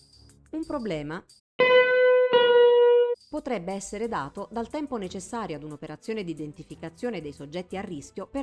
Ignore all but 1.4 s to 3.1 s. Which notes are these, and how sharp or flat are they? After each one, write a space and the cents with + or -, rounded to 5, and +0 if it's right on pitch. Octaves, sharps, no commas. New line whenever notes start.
B4 +30
B4 -40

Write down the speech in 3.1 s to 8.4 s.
potrebbe essere dato dal tempo necessario ad un'operazione di identificazione dei soggetti a rischio per